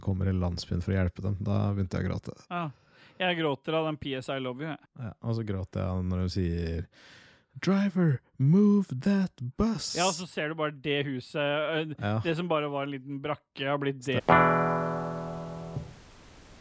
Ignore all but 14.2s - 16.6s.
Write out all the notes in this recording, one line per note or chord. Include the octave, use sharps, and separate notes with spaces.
E2 B2 E3 D4